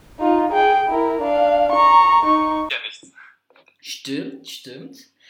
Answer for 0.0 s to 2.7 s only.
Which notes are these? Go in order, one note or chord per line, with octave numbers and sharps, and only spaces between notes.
D#4 F4
G#4 G5
E4 A#4
D4 F5
A#5 C#6
D#4 C#6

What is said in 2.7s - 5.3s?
ja nichts. Stimmt, stimmt.